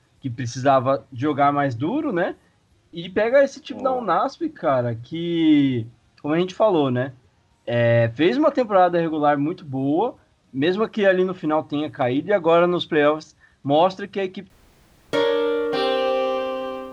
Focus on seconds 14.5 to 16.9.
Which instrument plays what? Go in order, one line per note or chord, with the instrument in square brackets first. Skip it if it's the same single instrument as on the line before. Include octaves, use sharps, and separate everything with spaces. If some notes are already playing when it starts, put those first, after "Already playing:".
[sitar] D4 [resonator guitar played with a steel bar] A#4 C#5
[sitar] C4 [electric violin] G4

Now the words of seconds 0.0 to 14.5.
que precisava jogar mais duro, né? E pega esse tipo da Unasp, cara, que, como a gente falou, né? É, fez uma temporada regular muito boa, mesmo que ali no final tenha caído, e agora nos playoffs mostra que a equipe